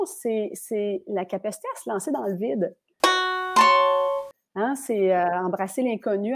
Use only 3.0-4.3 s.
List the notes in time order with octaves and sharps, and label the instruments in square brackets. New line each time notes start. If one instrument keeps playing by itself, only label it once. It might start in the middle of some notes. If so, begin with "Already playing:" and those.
[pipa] F#4
[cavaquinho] C#5 A5 C6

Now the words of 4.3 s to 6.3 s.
Hein, c'est euh, embrasser l'inconnu.